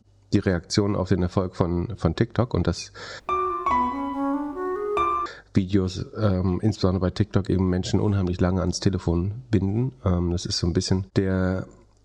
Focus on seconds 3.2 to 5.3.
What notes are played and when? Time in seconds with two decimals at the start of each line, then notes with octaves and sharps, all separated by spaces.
3.28 F#4 D6
3.50 F4
3.66 C#6
3.71 B3 B5
3.91 C#4
4.12 C#4
4.34 D4
4.54 F#4
4.76 G#4
4.97 F4 D6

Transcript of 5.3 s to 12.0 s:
Videos, ähm, insbesondere bei TikTok, eben Menschen unheimlich lange ans Telefon binden. Ähm, das ist so ein bisschen der